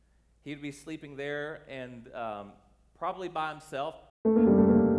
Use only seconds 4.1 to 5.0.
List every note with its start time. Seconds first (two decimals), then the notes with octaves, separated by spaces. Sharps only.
4.25 A3
4.36 A#3
4.47 G3
4.58 A3
4.69 A#3